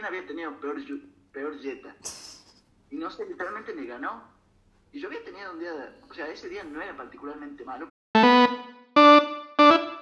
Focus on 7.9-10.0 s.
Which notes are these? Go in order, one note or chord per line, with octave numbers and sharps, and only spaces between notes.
A3
B3
D4
D4
E4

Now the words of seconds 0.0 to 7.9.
había tenido peor, peor yeta. Y no sé, literalmente me ganó. Y yo había tenido un día, de- o sea, ese día no era particularmente malo,